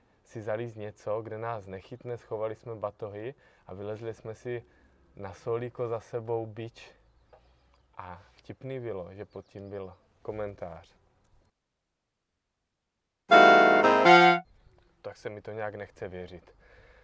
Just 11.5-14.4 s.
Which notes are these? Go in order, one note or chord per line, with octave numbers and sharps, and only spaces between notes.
E2 G3 A3 D#4 F#4 F5
G#2 A#3 C4 D#4 E4
F3 F5 F#5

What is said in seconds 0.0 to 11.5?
si zalíst něco, kde nás nechytne, schovali jsme batohy a vylezli jsme si na solíko za sebou bič a vtipný bylo, že pod tím byl komentář.